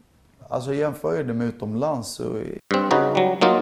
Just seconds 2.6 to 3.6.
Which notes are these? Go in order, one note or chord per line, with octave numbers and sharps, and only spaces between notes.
G2 C4
C#3 D#4 F#4 B4
F#3 G3
F#3 A#3 D#4 F4